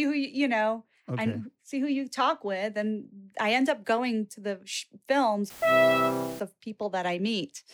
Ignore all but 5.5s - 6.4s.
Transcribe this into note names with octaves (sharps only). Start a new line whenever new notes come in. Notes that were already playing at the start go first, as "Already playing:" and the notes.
C3 E3 G3 E5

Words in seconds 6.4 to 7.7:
of people that I meet.